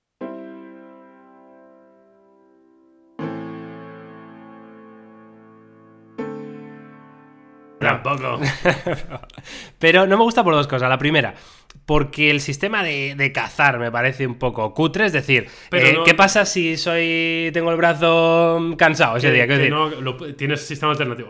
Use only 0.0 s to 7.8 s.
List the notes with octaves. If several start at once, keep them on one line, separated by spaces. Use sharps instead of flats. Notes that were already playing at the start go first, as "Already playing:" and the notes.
G3 C4 E4 C5 E5
A2 E3 C4 A4
D3 A3 C4 A4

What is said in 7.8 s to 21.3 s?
Yo tampoco. Pero no me gusta por dos cosas. La primera, porque el sistema de, de cazar me parece un poco cutre. Es decir, Pero eh, no- ¿qué pasa si soy tengo el brazo cansado ese que- día? Que decir, no, lo- tienes sistema alternativo.